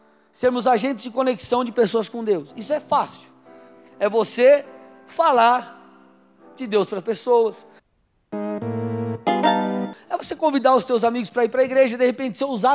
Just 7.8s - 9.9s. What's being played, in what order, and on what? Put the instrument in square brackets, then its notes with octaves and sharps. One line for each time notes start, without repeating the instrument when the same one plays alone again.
[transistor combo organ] G#3 D#4
A2 A#3
[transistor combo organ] G3 B3 [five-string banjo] F4 G#4
[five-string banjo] D#4 F5 A5